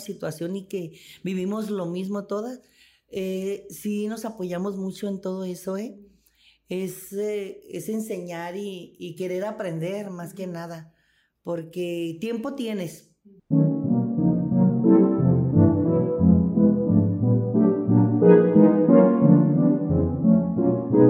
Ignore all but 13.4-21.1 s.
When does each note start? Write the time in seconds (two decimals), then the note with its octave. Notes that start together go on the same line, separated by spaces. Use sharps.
13.50 D#3 F#3 A3 C#4
13.83 B2 G3 A#3
14.17 E2 C#3 F3 A#3 D#4
14.51 C3 D#3 F#3 A#3
14.84 G3 C4 E4 A4
15.18 E2 C3 F3
15.52 G2 E3 A3 D4
15.85 B2 F#3 B3 E4
16.19 F2 C3 F3 G#3
16.52 C3 E3 G#3 B3
16.86 G#2 F3 A3 D4
17.20 A#2 G3 B3
17.53 F#3 A3 D4 G4
17.87 A#2 F#3 A#3 D4
18.21 F3 A#3 D#4 G#4 B4
18.55 E3 G#3 B3 D#4
18.88 F#3 A#3 C#4 F4
19.22 D3 F3 A3 D4
19.55 E3 G3 B3 D4
19.89 F2 C#3 E3 G#3 C4
20.23 F3 A3 C#4
20.56 B2 F#3 A#3 C#4 F4
20.90 B2 G#3 B3 D#4 G#4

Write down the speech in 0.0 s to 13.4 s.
situación y que vivimos lo mismo todas. Eh, sí nos apoyamos mucho en todo eso, ¿eh? Es, eh, es enseñar y, y, querer aprender más que nada, porque tiempo tienes